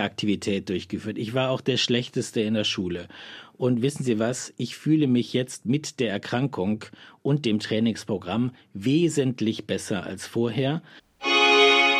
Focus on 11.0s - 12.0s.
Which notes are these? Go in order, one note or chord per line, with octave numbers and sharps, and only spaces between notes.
C#4 F4 G#4 C#6 D#6 F#6